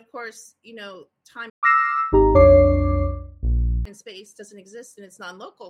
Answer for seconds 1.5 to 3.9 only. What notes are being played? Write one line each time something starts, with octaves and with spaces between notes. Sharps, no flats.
D6 E6 F6 A#6 C7 E7
G#1 D#4 G4 A#5
B1 F2 D4 C#5 D6 C7
A#1